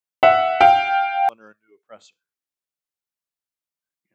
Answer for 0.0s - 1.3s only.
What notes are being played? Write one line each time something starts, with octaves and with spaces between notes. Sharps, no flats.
E5 F#5
F5 G5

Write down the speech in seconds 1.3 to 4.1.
under a new oppressor. You